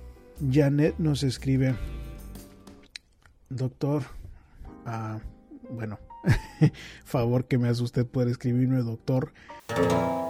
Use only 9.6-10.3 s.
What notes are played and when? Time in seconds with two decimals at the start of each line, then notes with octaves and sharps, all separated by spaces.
9.69 A#2
9.76 F2
9.83 A#2
9.90 E3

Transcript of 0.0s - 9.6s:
Janet nos escribe, doctor, ah, bueno, favor que me hace usted poder escribirme doctor,